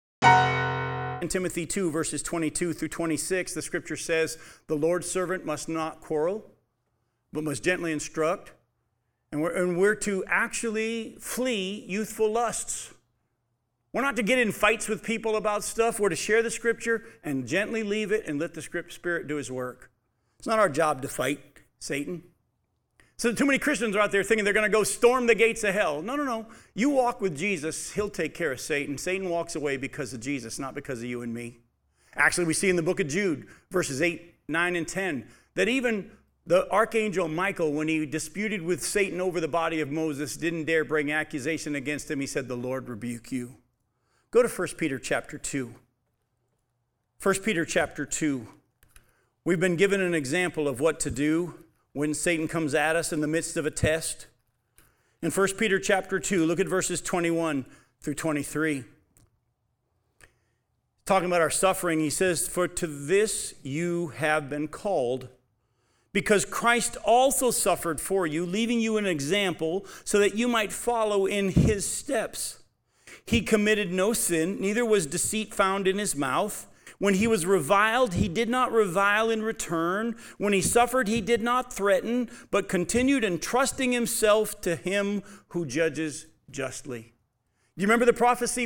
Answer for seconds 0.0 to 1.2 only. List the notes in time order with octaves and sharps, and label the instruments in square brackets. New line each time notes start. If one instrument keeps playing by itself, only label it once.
[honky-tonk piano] F1 F#5 A#5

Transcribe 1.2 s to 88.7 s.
Timothy 2, verses 22 through 26, the scripture says, The Lord's servant must not quarrel, but must gently instruct. And we're, and we're to actually flee youthful lusts. We're not to get in fights with people about stuff. We're to share the scripture and gently leave it and let the script spirit do his work. It's not our job to fight Satan. So, too many Christians are out there thinking they're going to go storm the gates of hell. No, no, no. You walk with Jesus, he'll take care of Satan. Satan walks away because of Jesus, not because of you and me. Actually, we see in the book of Jude, verses 8, 9, and 10, that even the archangel Michael, when he disputed with Satan over the body of Moses, didn't dare bring accusation against him. He said, The Lord rebuke you. Go to 1 Peter chapter 2. 1 Peter chapter 2. We've been given an example of what to do when Satan comes at us in the midst of a test. In 1 Peter chapter 2, look at verses 21 through 23. Talking about our suffering, he says, For to this you have been called, because Christ also suffered for you, leaving you an example so that you might follow in his steps. He committed no sin, neither was deceit found in his mouth. When he was reviled, he did not revile in return. When he suffered, he did not threaten, but continued entrusting himself to him who judges justly. Do you remember the prophecy